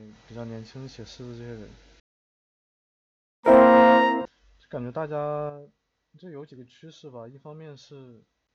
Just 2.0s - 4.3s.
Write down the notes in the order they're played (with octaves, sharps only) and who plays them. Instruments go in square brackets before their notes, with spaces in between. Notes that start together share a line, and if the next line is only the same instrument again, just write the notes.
[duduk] A#3 [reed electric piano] C4 E4 A#4 [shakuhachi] C5 [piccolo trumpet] A#5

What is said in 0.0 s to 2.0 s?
比较年轻写诗的这些人，